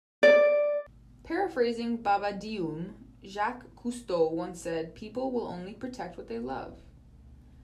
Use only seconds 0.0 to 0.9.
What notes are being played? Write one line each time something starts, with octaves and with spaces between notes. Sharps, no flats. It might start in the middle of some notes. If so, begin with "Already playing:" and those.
D5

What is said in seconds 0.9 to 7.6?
Paraphrasing Baba Dioum, Jacques Cousteau once said, People will only protect what they love.